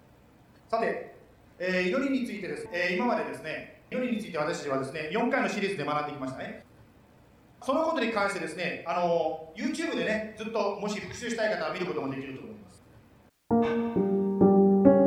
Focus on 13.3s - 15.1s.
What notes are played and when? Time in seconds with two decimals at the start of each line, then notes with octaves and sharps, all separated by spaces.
13.51 A#3
13.96 G3
14.41 G3
14.85 C#4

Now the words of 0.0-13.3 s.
さて、えー、祈りについてです、えー、今までですね祈りについて私たちはですね4回のシリーズで学んできましたね。そのことに関してですねあの YouTube でねずっともし復習したい方は見ることもできると思います。